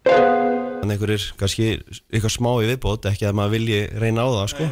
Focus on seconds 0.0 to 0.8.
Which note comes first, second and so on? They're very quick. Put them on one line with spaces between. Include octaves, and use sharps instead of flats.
C5 F5 B4 G#4 B3